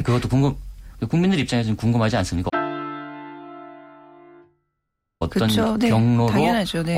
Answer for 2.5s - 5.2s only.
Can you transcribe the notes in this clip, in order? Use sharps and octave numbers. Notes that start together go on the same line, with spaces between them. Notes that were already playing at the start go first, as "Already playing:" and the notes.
D3 F4 E5 A5 E6 G6